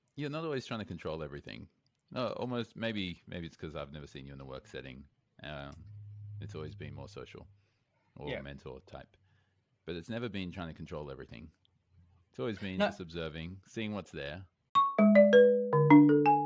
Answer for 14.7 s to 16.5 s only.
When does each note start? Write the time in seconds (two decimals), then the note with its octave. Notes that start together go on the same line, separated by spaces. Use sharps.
14.75 C#6
14.99 G#3
15.15 D5
15.33 B4
15.73 D3
15.90 D4
16.09 A4
16.26 G#5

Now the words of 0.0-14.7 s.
you're not always trying to control everything. No, almost maybe maybe it's because I've never seen you in a work setting. Um, it's always been more social or yeah. mentor type. But it's never been trying to control everything. It's always been no. just observing, seeing what's there,